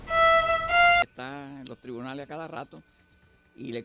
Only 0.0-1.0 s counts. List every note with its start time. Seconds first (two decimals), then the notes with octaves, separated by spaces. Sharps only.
0.10 E5
0.70 F5